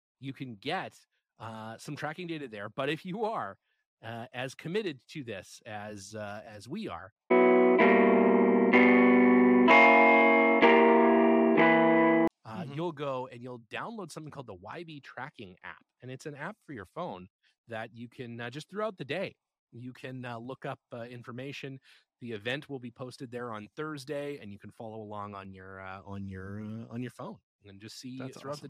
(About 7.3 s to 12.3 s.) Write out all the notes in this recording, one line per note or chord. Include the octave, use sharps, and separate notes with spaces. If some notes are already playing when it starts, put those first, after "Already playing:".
Already playing: F#3 B3 E4
B2 G3 A#3 E4
B2 G3 B3
A#3 C#4 E4
A#3 E4 G4 A#4
E3 A#3 E4 B4